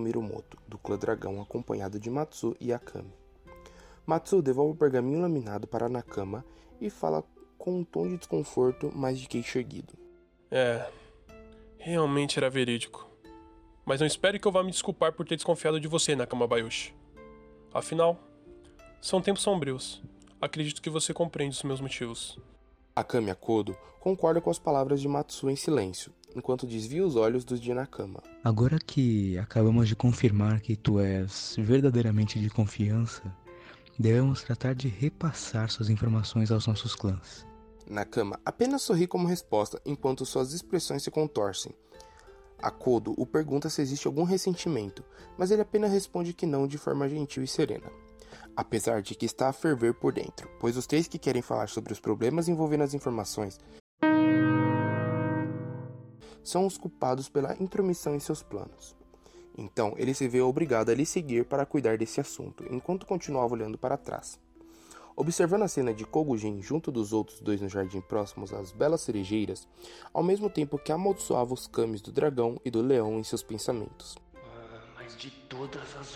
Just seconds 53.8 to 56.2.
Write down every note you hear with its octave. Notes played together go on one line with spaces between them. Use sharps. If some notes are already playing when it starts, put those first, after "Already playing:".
A2 C3 E3 D#4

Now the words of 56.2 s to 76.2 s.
são os culpados pela intromissão em seus planos. Então ele se vê obrigado a lhe seguir para cuidar desse assunto, enquanto continuava olhando para trás. Observando a cena de Kogujin junto dos outros dois no jardim próximos às belas cerejeiras, ao mesmo tempo que amaldiçoava os cames do dragão e do leão em seus pensamentos de todas as